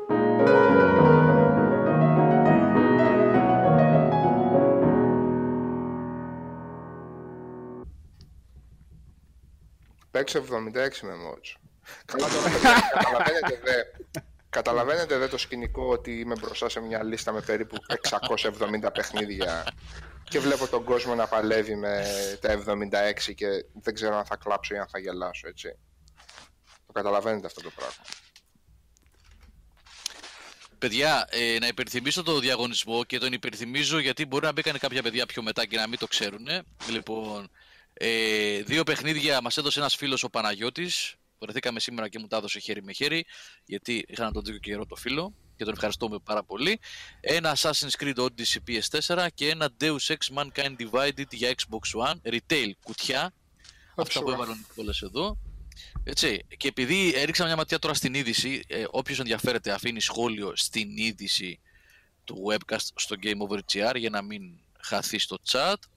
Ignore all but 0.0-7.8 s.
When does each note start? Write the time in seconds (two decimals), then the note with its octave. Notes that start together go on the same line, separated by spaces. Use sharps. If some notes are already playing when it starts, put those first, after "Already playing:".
Already playing: G#4
0.09 A#2 G#3 D#4
0.39 C#3 G#3 C#4 A#4
0.47 B4
0.55 A#4
0.63 B4
0.68 F#2 C#3 G#3 A#4
0.80 B4
0.88 A#4
0.96 E2 D#3 G#3 B3 D#4 B4
1.05 A#4
1.12 B4
1.21 A#4
1.27 G#2 E3 A#3 C#4 E4 B4
1.38 A#4
1.57 B2 G#3 B3 D#4 A#4
1.71 C#5
1.86 D#3 F#3 A#3 D#4 D#5
2.01 E5
2.16 C#3 F#3 A#3 D#4 F#5
2.31 F#5
2.45 G#2 E3 B3 E4 D#5
2.75 B2 G#3 B3 D#4
2.98 E5
3.05 B2 G#3 B3 E4 D#5
3.19 E5
3.34 B2 F#3 B3 E4 F#5
3.49 F#5
3.63 E2 D#3 A#3 C#5
3.78 D#5
3.92 B2 G#3 C#4 E5
4.12 G#5
4.23 A#2 F#3 B3 F#5
4.52 C#3 F#3 C#4 E4
4.82 E2 B2 G#3 D#4